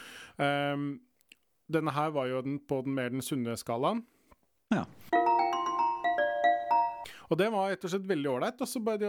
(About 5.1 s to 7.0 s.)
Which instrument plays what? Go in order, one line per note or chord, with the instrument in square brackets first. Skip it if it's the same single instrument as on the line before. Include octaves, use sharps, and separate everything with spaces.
[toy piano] F4 A#4 F5
A#5
G5
C6
C6
A#5
F5
D5
F5
A#5